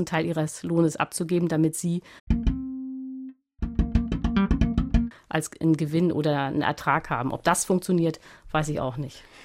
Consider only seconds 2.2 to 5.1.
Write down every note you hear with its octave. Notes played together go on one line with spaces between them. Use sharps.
A#3
C4
A#3
A#3
A#3
C4
A#3
G3
C4
A#3
C4
A#3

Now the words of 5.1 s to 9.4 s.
als einen Gewinn oder einen Ertrag haben. Ob das funktioniert, weiß ich auch nicht.